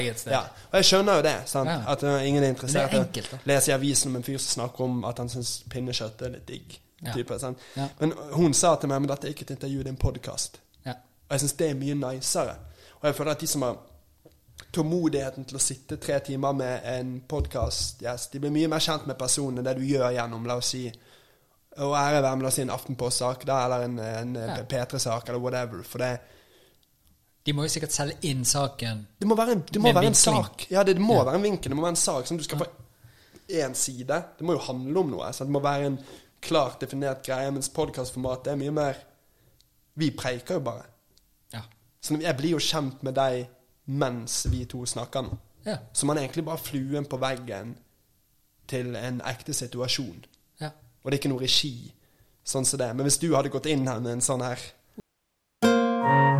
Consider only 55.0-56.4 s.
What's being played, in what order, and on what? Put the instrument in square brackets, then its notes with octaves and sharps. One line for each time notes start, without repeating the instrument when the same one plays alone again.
[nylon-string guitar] A#3 C5
[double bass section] C#3 [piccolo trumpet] A#5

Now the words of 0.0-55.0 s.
deg et sted. Ja, og jeg skjønner jo det. Sant? Ja. At uh, ingen er interessert. Men det er enkelt, da. Leser i avisen om en fyr som snakker om at han syns pinnekjøtt er litt digg. Type? Ja. Men hun sa til meg men dette er ikke et intervju, det er en podkast. Ja. Og jeg syns det er mye nicere. Og jeg føler at de som har tålmodigheten til å sitte tre timer med en podkastgjest, de blir mye mer kjent med personen enn det du gjør gjennom, la oss si Og ære være med la oss si en Aftenpost-sak, eller en, en Ja. P3-sak, eller whatever. For det, De må jo sikkert selge inn saken. det må være en, det må være en sak. Ja, det, det må Ja. være en vinkel. Det må være en sak som du skal få én side. Det må jo handle om noe. Så det må være en klart definert greie. Mens podkastformatet er mye mer Vi preiker jo bare. Ja. Så jeg blir jo kjent med deg mens vi to snakker nå. Ja. Så man er egentlig bare fluen på veggen til en ekte situasjon. ja. Og det er ikke noe regi, sånn som det. Men hvis du hadde gått inn her med en sånn her